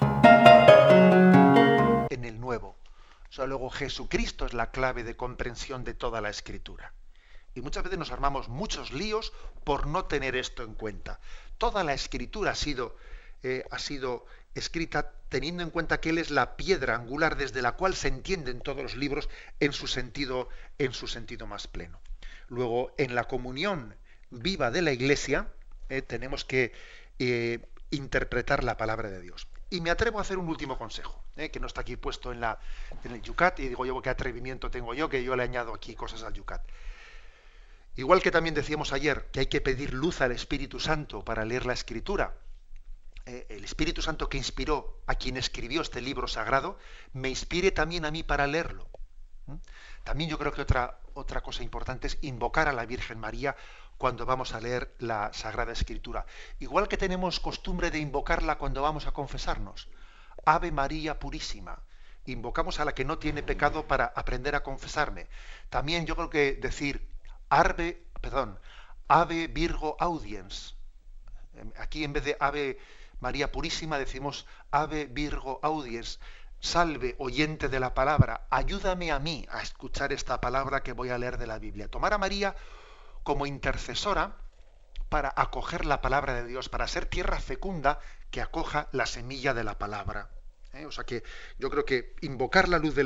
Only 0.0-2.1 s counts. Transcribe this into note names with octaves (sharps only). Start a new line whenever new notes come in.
C#2
A#3 D#5 F5
C#2 D#5 F5
C#3 C#5 D#5
F#3
F#3
C#3
A#3
C#2